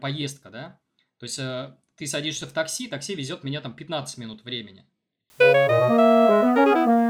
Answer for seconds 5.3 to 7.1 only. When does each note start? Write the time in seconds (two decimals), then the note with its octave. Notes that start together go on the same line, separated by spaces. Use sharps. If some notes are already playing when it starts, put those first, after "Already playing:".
5.39 C#3 B4
5.54 C#5
5.69 A#2 D#5
5.79 B2
5.89 A#3
5.98 E5
6.27 G#3
6.42 B3
6.56 C#4 A#4
6.66 G#4
6.71 B3 E4
6.86 A#3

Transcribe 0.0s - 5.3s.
поездка, да? То есть, э, ты садишься в такси, такси везет меня там 15 минут времени.